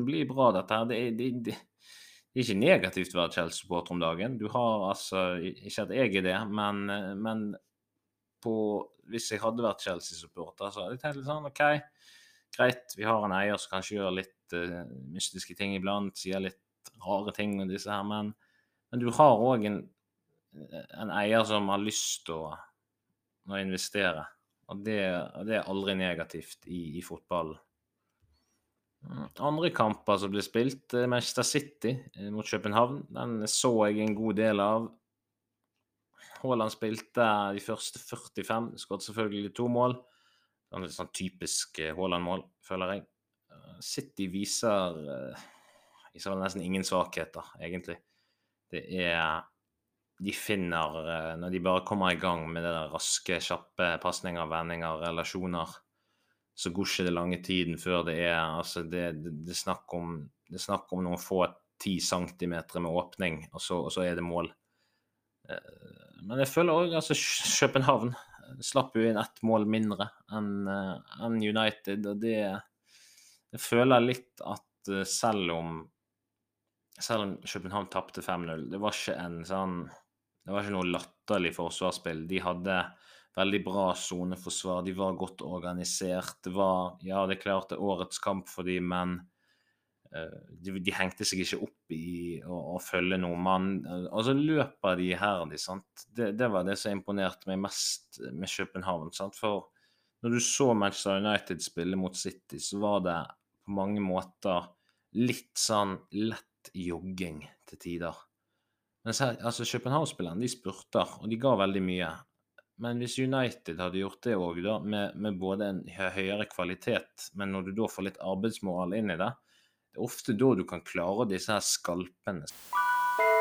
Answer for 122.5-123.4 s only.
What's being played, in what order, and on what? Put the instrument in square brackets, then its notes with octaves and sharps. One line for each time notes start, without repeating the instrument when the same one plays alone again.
[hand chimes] B5 D6 F#6
F#6
A4 E5 B5 F#6 C7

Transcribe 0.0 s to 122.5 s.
bli bra, dette her. Det, det, det, er ikke negativt å være Chelsea-supporter om dagen. Du har altså Ikke at jeg er det, men, men på, hvis jeg hadde vært Chelsea-supporter, så hadde jeg tenkt litt sånn OK, greit, vi har en eier som kanskje gjør litt uh, mystiske ting iblant, sier litt rare ting med disse her, men, men du har òg en en eier som har lyst til å, å investere. Og det, det, er aldri negativt i, i fotballen. Mm, andre kamper som ble spilt, eh, Manchester City eh, mot København, den så jeg en god del av. Haaland spilte de første 45, skåret selvfølgelig to mål. Det er litt sånn typisk eh, Haaland-mål, føler jeg. City viser, viser nesten ingen svakheter, egentlig. Det er de finner eh, Når de bare kommer i gang med det der raske, kjappe pasninger, vendinger, relasjoner, så går ikke det lange tiden før det er altså det, det, det, snakk om, det snakk om noen få ti centimeter med åpning, og så, og så, er det mål. Eh, men jeg føler òg altså København slapp jo inn ett mål mindre enn eh, en United, og det Jeg føler litt at selv om selv om København tapte 5-0, det var ikke en sånn det var ikke noe latterlig forsvarsspill. De hadde veldig bra soneforsvar. De var godt organisert. Det var Ja, det klart det er årets kamp for dem, men uh, de, de, hengte seg ikke opp i å, å følge noen mann. Og så løper de iherdig, sant. Det, det, var det som imponerte meg mest med København. sant? For når du så Manchester United spille mot City, så var det på mange måter litt sånn lett jogging til tider. Men altså, København-spillerne de spurter, og de ga veldig mye. Men hvis United hadde gjort det òg, med, med, både en høyere kvalitet, men når du da får litt arbeidsmoral inn i det, det er ofte da du kan klare disse her skalpene,